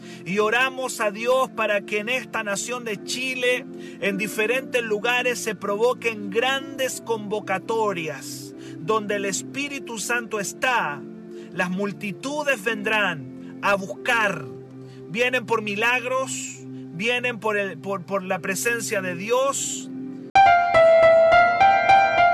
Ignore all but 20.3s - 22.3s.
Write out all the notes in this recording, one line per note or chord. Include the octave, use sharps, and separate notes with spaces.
G5
F5
E5
E5
F5
G5
G5
F5